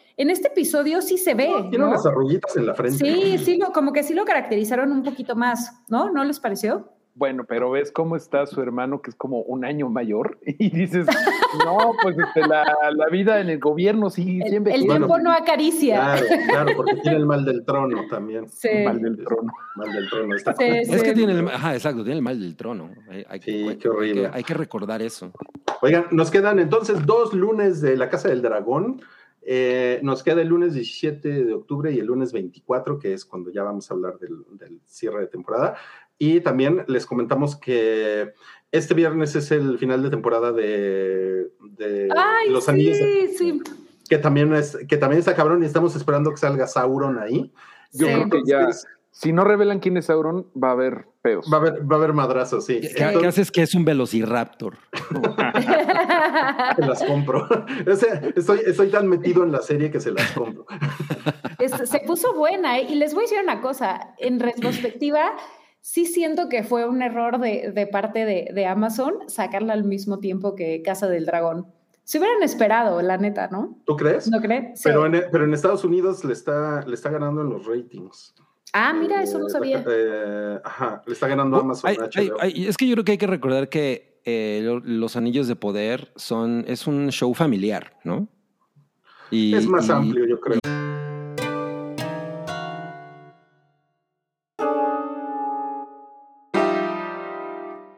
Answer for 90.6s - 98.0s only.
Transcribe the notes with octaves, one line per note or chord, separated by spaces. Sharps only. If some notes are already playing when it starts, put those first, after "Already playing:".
D3 C5
D4 G4 B4
E3 D#4
F#4 F5 B5
C#4 D4 G#4 A4
F3 G3 D#4 F4 G4 E5